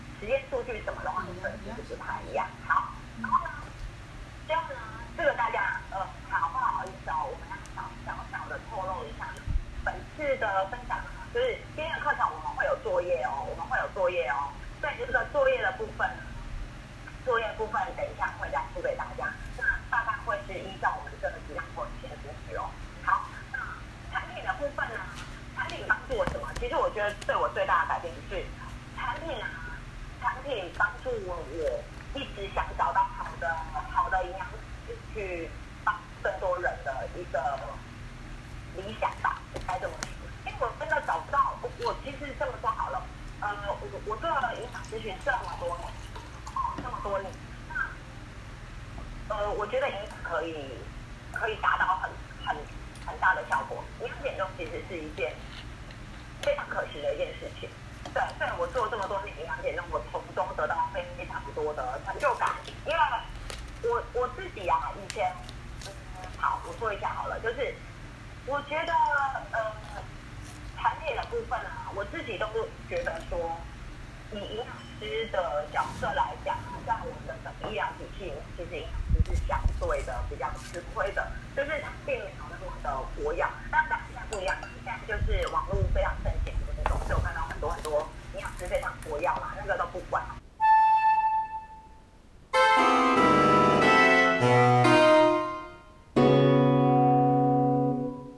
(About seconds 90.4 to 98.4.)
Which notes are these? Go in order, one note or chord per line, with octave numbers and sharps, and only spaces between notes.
A5
A4 C5
B3 C4 E4 F4 G4 G#4
D2 G#2 G3 A#3 B3 E4
F3 C4 F#4 A4 E5
B2
D#4 F4
C#3 B3 F#4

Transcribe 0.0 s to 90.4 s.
实验数据什么的话，可能就是不太一样。这，个大家呃，好不好意思哦，我们要小小小的透露一下，本次的分享就是今天的课程我们会有作业哦，我们会有作业哦，所以这个作业的部分，作业部分等一下会再付给大家。那大概会是依照我们这个质量或一些东西哦。好，那产品的部分呢？产品帮助我什么？其实我觉得对我最大的改变是产品啊，产品帮助我我一直想找到好的去帮更多人的一个理想吧，该怎么说？因为我真的找不到，我我其实这么说好了，呃，我我做了营养咨询这么多年，哦，这么多年。那呃，我觉得营养可以可以达到很很很大的效果。营养减重其实是一件非常可行的一件事情。对，虽然我做了这么多年营养减重，我从中得到非常多的成就感。我我自己啊，以前嗯好，我说一下好了，就是我觉得呃，产品的部分啊，我自己都觉得说，以营养师的角色来讲，在我们的整个医疗体系，其实营养师。是相对的比较吃亏的，就是它并没有那么的活跃。但但现在不一样，现在就是网络非常盛行的那种，所以我看到很多很多营养师非常活跃嘛，那个都不管。